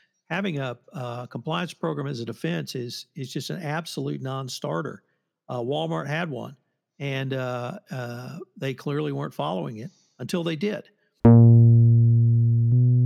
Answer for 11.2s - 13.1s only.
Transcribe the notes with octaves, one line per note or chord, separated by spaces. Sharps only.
A#2
B2